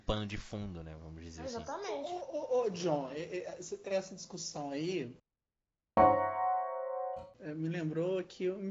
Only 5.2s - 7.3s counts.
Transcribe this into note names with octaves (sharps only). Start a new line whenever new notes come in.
C5 C#5 E5 F#5 A#5 C#6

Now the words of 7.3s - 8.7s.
eh, me lembrou que me